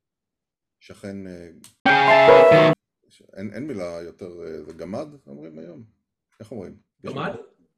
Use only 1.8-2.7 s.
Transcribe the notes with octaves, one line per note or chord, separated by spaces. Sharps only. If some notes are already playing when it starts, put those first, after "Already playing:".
C#4 G#4 G5
E5 A5 C6
A#4 B4 C#5
D#3 F#3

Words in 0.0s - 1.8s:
שכן,